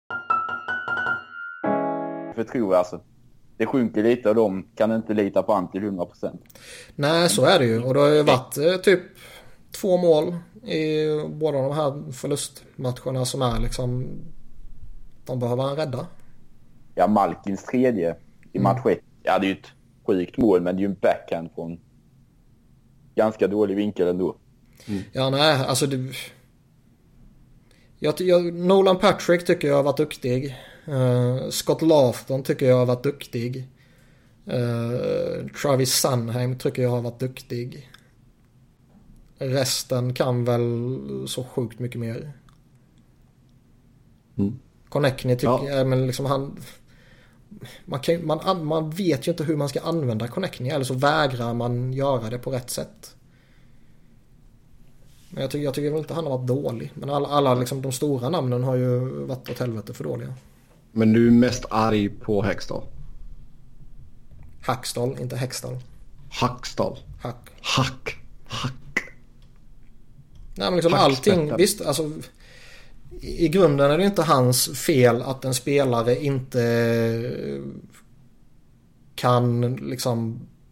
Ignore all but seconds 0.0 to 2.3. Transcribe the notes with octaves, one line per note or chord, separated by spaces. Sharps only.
F6
E6
F6
F#6
F6
F#6
F6
E3 G#3 C#4 E4